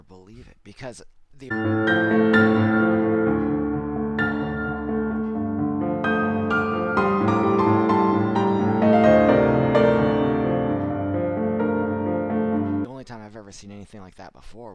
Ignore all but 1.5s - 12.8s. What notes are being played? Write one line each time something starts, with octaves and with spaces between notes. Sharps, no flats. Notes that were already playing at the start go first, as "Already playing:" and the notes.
Already playing: A2 F6 A6
A2
F3 G6 A#6
A3
A2 F6 A6
A2
F3
A3
D2
D2
D3
A3
D2 F6 A6
D2
D3
A3
A3
G2
D3
F3
A3 D#6 G6
G2
D3 D6 F6
F3
G3 C6 D#6
A2
A#5 D6
G3
A5 C6
A2
G3 A5 C6
A2
G3 G5 A#5
A2
A3 D#5
F5
D2 C5 D#5
C3 A#4 D5
F3
A3 A#4 D5
D2
C3
F3
G2
G2
F3
A3
G2 A#4
G2
F3
A3
G2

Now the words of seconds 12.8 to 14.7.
only time I've ever seen anything like that before